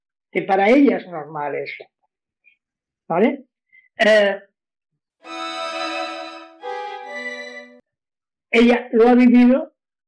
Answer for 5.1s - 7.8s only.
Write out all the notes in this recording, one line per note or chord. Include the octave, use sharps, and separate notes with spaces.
E4 D5 F#5 D#6 E6 G6
G4 G#4 B4 G#5
B3 D5 B6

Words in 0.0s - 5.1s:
que para ella es normal eso. ¿Vale? Eh,